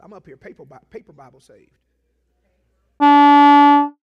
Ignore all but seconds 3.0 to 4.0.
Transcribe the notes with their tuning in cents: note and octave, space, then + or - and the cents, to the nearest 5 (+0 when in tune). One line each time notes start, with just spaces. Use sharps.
D4 -30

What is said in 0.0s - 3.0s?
I'm up here, paper, paper Bible saved.